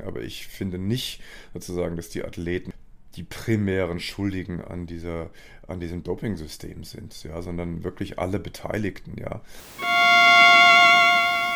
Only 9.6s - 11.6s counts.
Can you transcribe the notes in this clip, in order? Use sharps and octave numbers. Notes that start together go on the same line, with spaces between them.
F5 C#6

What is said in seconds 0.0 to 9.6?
Aber ich finde nicht sozusagen, dass die Athleten die primären Schuldigen an dieser, an diesem Doping-System sind, ja, sondern wirklich alle Beteiligten, ja.